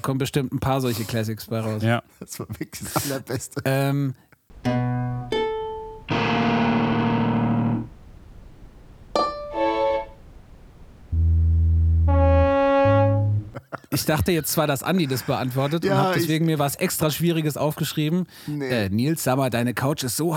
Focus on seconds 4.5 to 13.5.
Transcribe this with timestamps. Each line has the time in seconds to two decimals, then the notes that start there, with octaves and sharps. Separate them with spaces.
4.65 B2
5.32 A4
6.11 A#2 D#3 A3 A#3
9.16 D5
9.53 E4 A4 C#5
11.12 E2
12.09 C#4
12.85 G#2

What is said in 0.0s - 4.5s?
kommen bestimmt ein paar solche Classics bei raus. Ja. Das war wirklich das Allerbeste. Ähm,